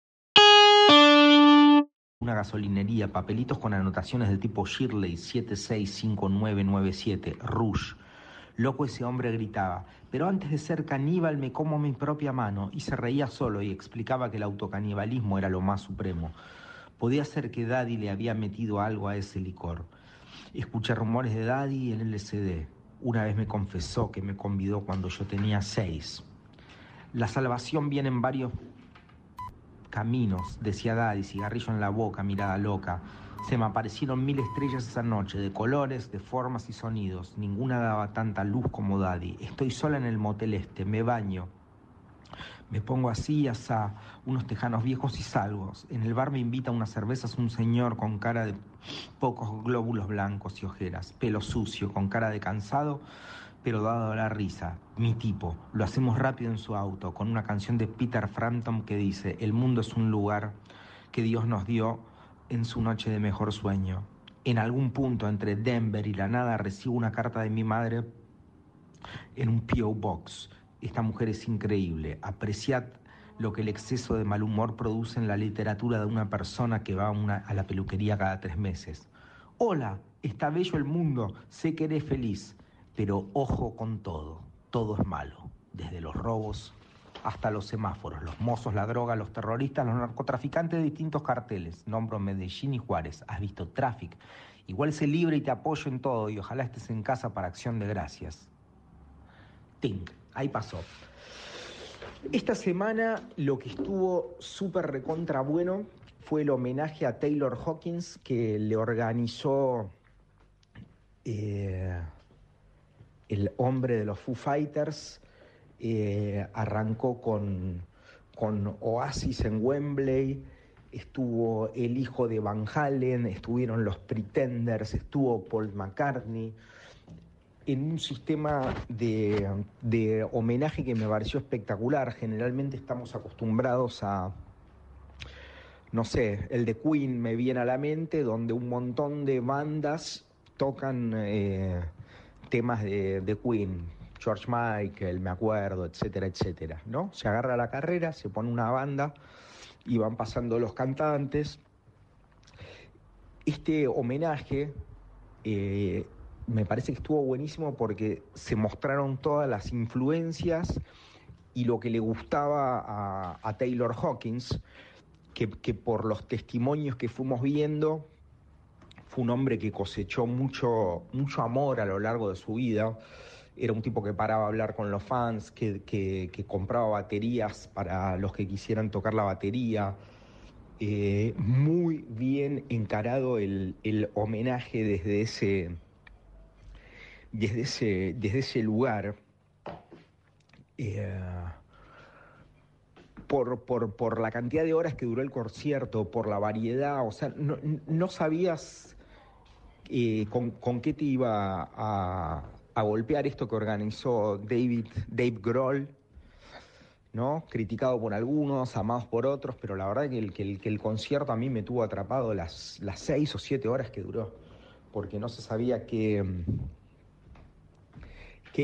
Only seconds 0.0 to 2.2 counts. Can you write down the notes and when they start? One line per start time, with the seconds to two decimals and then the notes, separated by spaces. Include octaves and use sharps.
0.37 G#4
0.89 D4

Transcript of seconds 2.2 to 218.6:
una gasolinería, papelitos con anotaciones del tipo Shirley 765997, Rush. Loco ese hombre gritaba, pero antes de ser caníbal me como mi propia mano, y se reía solo y explicaba que el autocanibalismo era lo más supremo. Podía ser que Daddy le había metido algo a ese licor. Escuché rumores de Daddy en el LCD. Una vez me confesó que me convidó cuando yo tenía seis. La salvación viene en varios caminos, decía Daddy, cigarrillo en la boca, mirada loca. Se me aparecieron mil estrellas esa noche, de colores, de formas y sonidos. Ninguna daba tanta luz como Daddy. Estoy sola en el motel este, me baño. Me pongo así, asá, unos tejanos viejos y salgo. En el bar me invita a unas cervezas un señor con cara de pocos glóbulos blancos y ojeras, pelo sucio, con cara de cansado, pero dado a la risa. Mi tipo. Lo hacemos rápido en su auto, con una canción de Peter Frampton que dice, el mundo es un lugar que Dios nos dio en su noche de mejor sueño. En algún punto entre Denver y la nada recibo una carta de mi madre en un P.O. Box. Esta mujer es increíble. Apreciad lo que el exceso de mal humor produce en la literatura de una persona que va a, una- a la peluquería cada tres meses. Hola, está bello el mundo, sé que eres feliz, pero ojo con todo, todo es malo, desde los robos hasta los semáforos, los mozos, la droga, los terroristas, los narcotraficantes de distintos carteles. Nombro Medellín y Juárez. Has visto Traffic. Igual sé libre y te apoyo en todo y ojalá estés en casa para acción de gracias. Tink, ahí pasó. Esta semana lo que estuvo súper recontra bueno fue el homenaje a Taylor Hawkins que le organizó eh, el hombre de los Foo Fighters. Eh, arrancó con, con Oasis en Wembley, estuvo el hijo de Van Halen, estuvieron los Pretenders, estuvo Paul McCartney en un sistema de, de, homenaje que me pareció espectacular. Generalmente estamos acostumbrados a, no sé, el de Queen me viene a la mente, donde un montón de bandas tocan eh, temas de, de, Queen. George Michael, me acuerdo, etcétera, etcétera, ¿no? Se agarra la carrera, se pone una banda y van pasando los cantantes. Este homenaje eh, me parece que estuvo buenísimo porque se mostraron todas las influencias y lo que le gustaba a, Taylor Hawkins, que, que, por los testimonios que fuimos viendo, fue un hombre que cosechó mucho, mucho amor a lo largo de su vida. Era un tipo que paraba a hablar con los fans, que, que, que compraba baterías para los que quisieran tocar la batería. Eh, muy bien encarado el, el homenaje desde ese, desde ese, desde ese lugar, eh, por, por, por, la cantidad de horas que duró el concierto, por la variedad, o sea, no, no sabías eh, con, qué te iba a, a, golpear esto que organizó David, Dave Grohl, ¿no? criticado por algunos, amados por otros, pero la verdad que el, que el, que el concierto a mí me tuvo atrapado las, las seis o siete horas que duró, porque no se sabía que